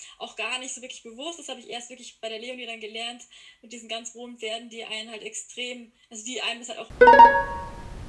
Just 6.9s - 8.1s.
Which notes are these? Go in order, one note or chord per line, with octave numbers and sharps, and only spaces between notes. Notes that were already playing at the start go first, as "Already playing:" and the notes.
B4
A#5
C#5
A#5
C#5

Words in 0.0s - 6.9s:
auch gar nicht so wirklich bewusst. Das habe ich erst wirklich bei der Leonie dann gelernt, mit diesen ganz rohen Pferden, die einen halt extrem, also die einem das halt auch